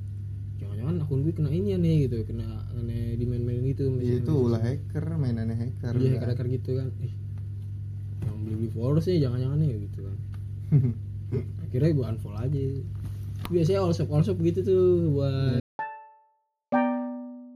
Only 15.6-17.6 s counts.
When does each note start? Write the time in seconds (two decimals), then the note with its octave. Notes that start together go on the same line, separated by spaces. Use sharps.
15.79 A5
16.72 B3 D5 G5 A#5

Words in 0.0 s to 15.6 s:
jangan-jangan akun gue kena ini ya nih gitu kena kena di main-main gitu Iya, itu ulah hacker mainannya hacker iya kan. hacker gitu kan. Ih yang beli beli followers nih jangan-jangan nih gitu kan. Akhirnya gue unfollow aja. Biasanya all shop all shop gitu tuh buat